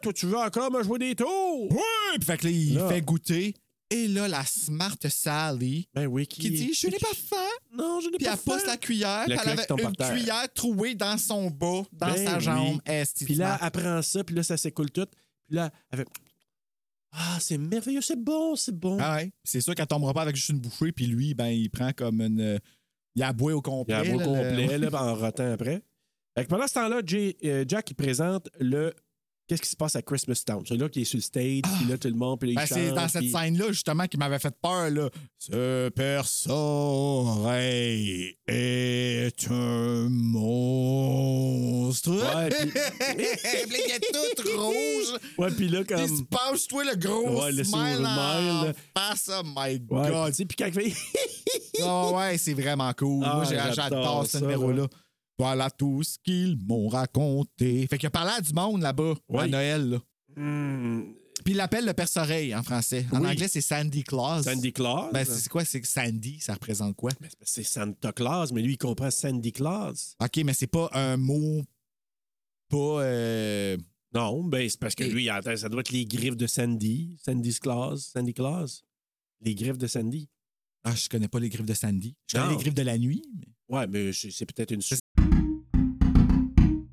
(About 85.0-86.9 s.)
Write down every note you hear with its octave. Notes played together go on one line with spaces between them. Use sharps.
D#4
D#4
C4
C4
B3
C4
D#4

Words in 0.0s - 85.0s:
Toi, tu veux encore me jouer des tours? Ouais! Puis fait que là, il Là. fait goûter. Et là, la smart Sally Ben oui, qui, qui dit Je n'ai pas faim. Non, je n'ai Puis pas elle pousse faim. la cuillère. Le Puis elle avait une terre. cuillère trouée dans son bas, dans Ben sa oui. jambe. Puis là, elle prend ça, puis là, ça s'écoule tout. Puis là, elle fait Ah, c'est merveilleux, c'est bon, c'est bon. Ah ouais. C'est sûr qu'elle tombera pas avec juste une bouchée, puis lui, ben, il prend comme une. euh, Il aboie au Il complet. y a un beau là, complet, le- là, en rotant après. Fait que pendant ce temps-là, Jay- euh, Jack, il présente le qu'est-ce qui se passe à Christmas Town? C'est là qui est sur le stage, puis là, tout le monde, puis là, Ben, c'est dans cette puis- scène-là, justement, qui m'avait fait peur, là. Ce perce-oreille est un monstre. Ouais, puis- il est tout rouge. Ouais, puis là, Puis il se comme... passe, toi, le gros Ouais, le smile en là. face. Oh my Ouais, God. tu sais, puis quand il fait... Oh ouais, c'est vraiment cool. Ah, Moi, j'adore ce numéro-là. Voilà tout ce qu'ils m'ont raconté. Fait qu'il a parlé à du monde là-bas, à Ouais. Noël. là. Hmm, Puis il l'appelle le perce-oreille en français. En Oui. anglais, c'est Sandy Claus. Sandy Claus. Ben, c'est quoi? C'est Sandy, ça représente quoi? Ben, c'est Santa Claus, mais lui, il comprend Sandy Claus. OK, mais c'est pas un mot pas... euh, Non, ben c'est parce que Et- lui, ça doit être les griffes de Sandy. Sandy's Claus. Sandy Claus. Les griffes de Sandy. Ah, je connais pas les griffes de Sandy. Je connais Non. les griffes de la nuit. Mais, Ouais, mais c'est peut-être une C'est suite.